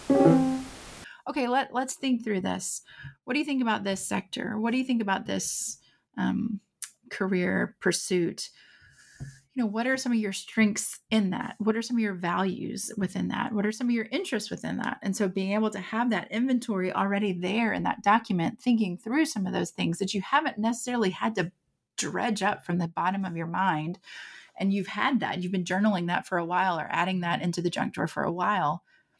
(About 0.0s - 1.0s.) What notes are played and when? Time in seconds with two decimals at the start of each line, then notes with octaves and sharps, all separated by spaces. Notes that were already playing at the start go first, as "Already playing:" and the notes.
0.10 C#4
0.15 G4
0.20 C#4
0.25 E3
0.30 C4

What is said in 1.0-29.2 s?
Okay, let, let's think through this. What do you think about this sector? What do you think about this um, career pursuit? You know what are some of your strengths in that? What are some of your values within that? What are some of your interests within that? And so being able to have that inventory already there in that document thinking through some of those things that you haven't necessarily had to dredge up from the bottom of your mind and you've had that you've been journaling that for a while or adding that into the junk drawer for a while